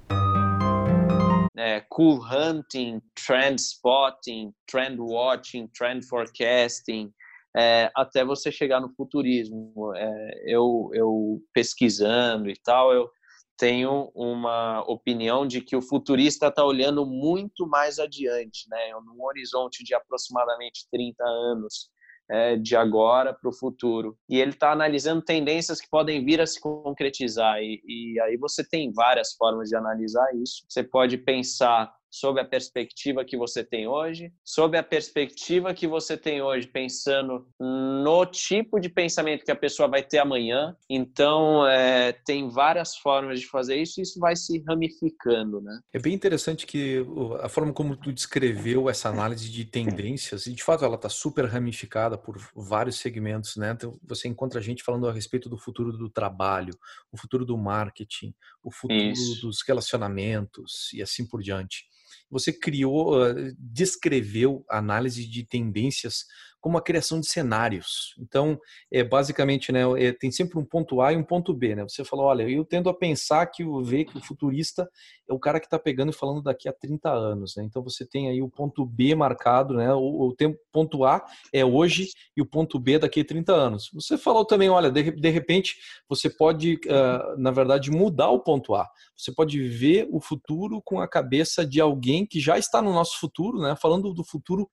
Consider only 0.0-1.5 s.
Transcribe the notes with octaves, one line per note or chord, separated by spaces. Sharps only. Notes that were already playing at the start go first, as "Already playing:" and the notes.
G2 D#6
G3
C2 C6
C3 F3
G2 D#6
C6
A#5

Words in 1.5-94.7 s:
é, cool hunting, trend spotting, trend watching, trend forecasting, é, até você chegar no futurismo. É, eu, eu pesquisando e tal, eu tenho uma opinião de que o futurista está olhando muito mais adiante, né, num horizonte de aproximadamente 30 anos. É, de agora para o futuro. E ele está analisando tendências que podem vir a se concretizar. E, e aí você tem várias formas de analisar isso. Você pode pensar sob a perspectiva que você tem hoje, sob a perspectiva que você tem hoje, pensando no tipo de pensamento que a pessoa vai ter amanhã. Então, é, tem várias formas de fazer isso e isso vai se ramificando, né? É bem interessante que a forma como tu descreveu essa análise de tendências, e de fato ela está super ramificada por vários segmentos, né? Então, você encontra gente falando a respeito do futuro do trabalho, o futuro do marketing, o futuro isso. dos relacionamentos e assim por diante você criou, descreveu análise de tendências como a criação de cenários. Então, é basicamente, né, é, tem sempre um ponto A e um ponto B, né? Você falou, olha, eu tendo a pensar que o ver que o futurista é o cara que está pegando e falando daqui a 30 anos, né? Então você tem aí o ponto B marcado, né? O, o tempo, ponto A é hoje e o ponto B daqui a 30 anos. Você falou também, olha, de, de repente você pode, uh, na verdade, mudar o ponto A. Você pode ver o futuro com a cabeça de alguém que já está no nosso futuro, né? Falando do futuro